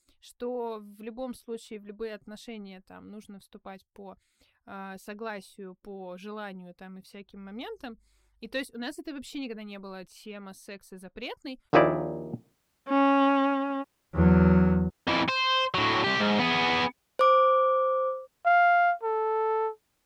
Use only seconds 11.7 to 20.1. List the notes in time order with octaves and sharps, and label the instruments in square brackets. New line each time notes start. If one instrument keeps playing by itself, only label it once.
[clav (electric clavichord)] A#1 D#2 A#2 D#4 E4 D5
[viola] C#4
[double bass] E2 F#3
[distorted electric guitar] F2 E3
C5
A2 F#3
C2 G4
G#2
B3 G#4
[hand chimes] C5 D6
[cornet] F5
A4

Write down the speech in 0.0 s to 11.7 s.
что в любом случае в любые отношения там нужно вступать по а, согласию, по желанию там и всяким моментам. И то есть у нас это вообще никогда не была тема секса запретной.